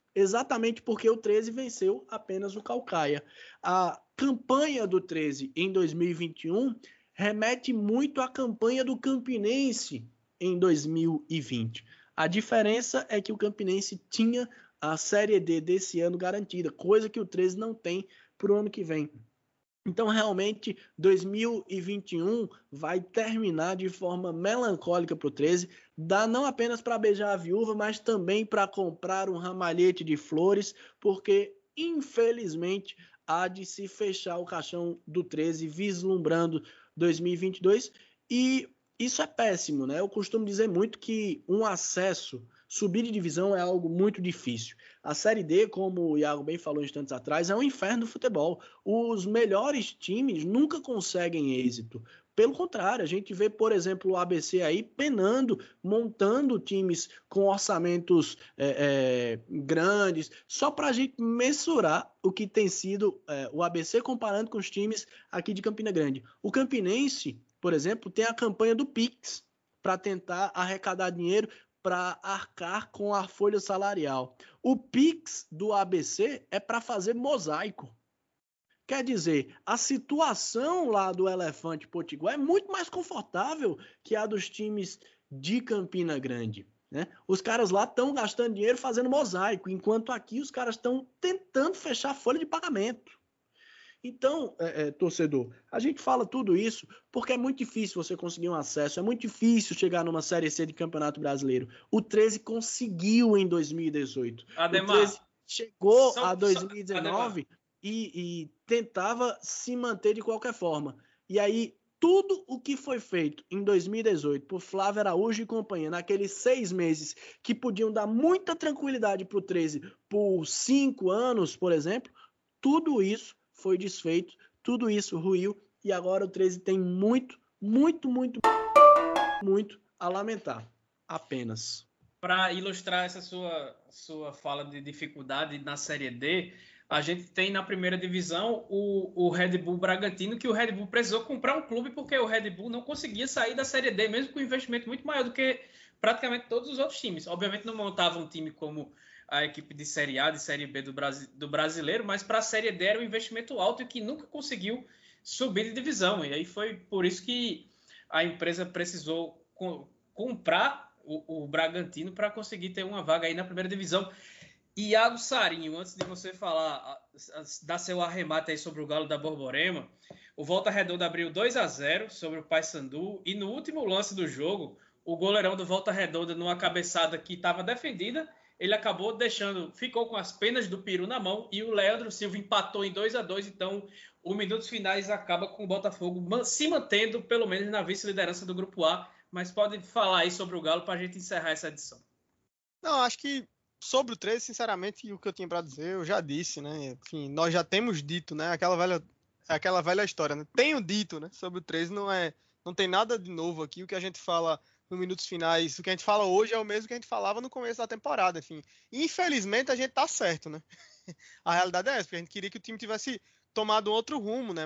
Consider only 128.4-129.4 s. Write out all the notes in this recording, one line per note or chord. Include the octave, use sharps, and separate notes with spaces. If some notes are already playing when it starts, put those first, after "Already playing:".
A4
D5
E3
G#5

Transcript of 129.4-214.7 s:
muito a lamentar. Apenas. Para ilustrar essa sua, sua fala de dificuldade na Série D, a gente tem na primeira divisão o, o Red Bull Bragantino, que o Red Bull precisou comprar um clube porque o Red Bull não conseguia sair da Série D, mesmo com um investimento muito maior do que praticamente todos os outros times. Obviamente não montava um time como a equipe de Série A, de Série B do, Brasi do brasileiro, mas para a Série D era um investimento alto e que nunca conseguiu subir de divisão. E aí foi por isso que a empresa precisou co comprar o, o Bragantino para conseguir ter uma vaga aí na primeira divisão. Iago Sarinho, antes de você falar, dar seu arremate aí sobre o Galo da Borborema, o Volta Redonda abriu 2 a 0 sobre o Paysandu e no último lance do jogo, o goleirão do Volta Redonda, numa cabeçada que estava defendida, ele acabou deixando, ficou com as penas do Peru na mão e o Leandro Silva empatou em 2 a 2 então o minutos finais acaba com o Botafogo se mantendo pelo menos na vice-liderança do grupo A, mas pode falar aí sobre o Galo para a gente encerrar essa edição. Não, acho que sobre o 13, sinceramente, o que eu tinha para dizer, eu já disse, né? Enfim, nós já temos dito, né? Aquela velha aquela velha história, né? Tenho dito, né, sobre o 13, não é não tem nada de novo aqui, o que a gente fala nos minutos finais. O que a gente fala hoje é o mesmo que a gente falava no começo da temporada, enfim. Infelizmente a gente tá certo, né? A realidade é essa, porque a gente queria que o time tivesse tomado outro rumo, né?